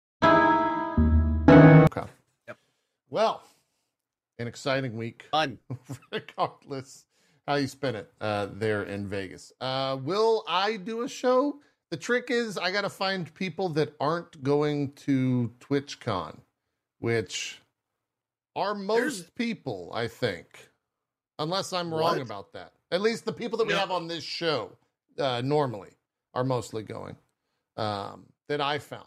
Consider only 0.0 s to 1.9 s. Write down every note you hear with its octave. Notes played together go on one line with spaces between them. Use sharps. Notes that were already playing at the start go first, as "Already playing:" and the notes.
D#4 E4 G#4
D#2
D#3 E3 C#4 D4 E5 F#5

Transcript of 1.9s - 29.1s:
Okay. Yep. Well, an exciting week. fun. regardless how you spin it uh, there in Vegas. Uh, will I do a show? The trick is I got to find people that aren't going to TwitchCon, which are most There's- people, I think, unless I'm wrong What? about that. At least the people that we No. have on this show uh, normally are mostly going. Um, that I found.